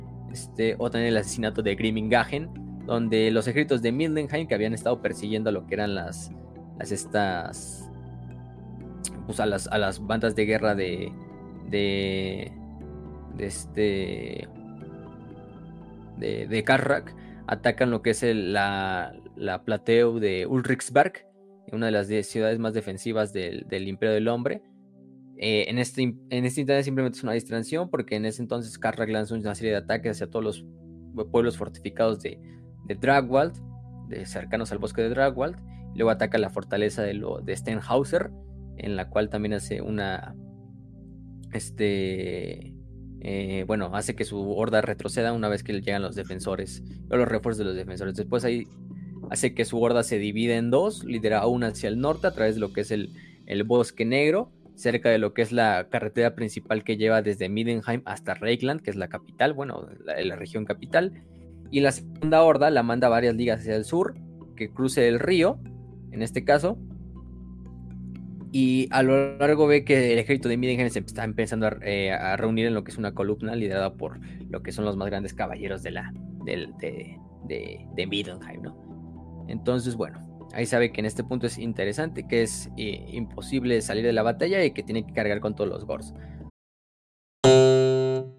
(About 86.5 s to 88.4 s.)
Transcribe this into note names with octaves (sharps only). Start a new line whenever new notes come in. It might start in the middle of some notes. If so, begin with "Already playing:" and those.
C3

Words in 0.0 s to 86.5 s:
Este, o también el asesinato de Grimminghaugen, donde los ejércitos de Mildenheim que habían estado persiguiendo a lo que eran las las estas pues a las, a las bandas de guerra de de de este de, de atacan lo que es la, la plateo de Ulrichsberg, una de las ciudades más defensivas del, Imperio del Hombre. Eh, en, este, en este instante simplemente es una distracción porque en ese entonces Karrak lanzó una serie de ataques hacia todos los pueblos fortificados de, de Dragwald, de cercanos al bosque de Dragwald. Luego ataca la fortaleza de, lo, de Stenhauser, en la cual también hace una este eh, bueno, hace que su horda retroceda una vez que llegan los defensores, o los refuerzos de los defensores. Después ahí hace que su horda se divide en dos, lidera una hacia el norte a través de lo que es el, bosque negro, cerca de lo que es la carretera principal que lleva desde Middenheim hasta Reikland, que es la capital, bueno, la región capital. Y la segunda horda la manda varias ligas hacia el sur, que cruce el río, en este caso, y a lo largo ve que el ejército de Middenheim se está empezando eh, a, reunir en lo que es una columna liderada por lo que son los más grandes caballeros de la de, de, de, Middenheim, ¿no? Entonces, bueno, ahí sabe que en este punto es interesante, que es eh, imposible salir de la batalla y que tiene que cargar con todos los gors.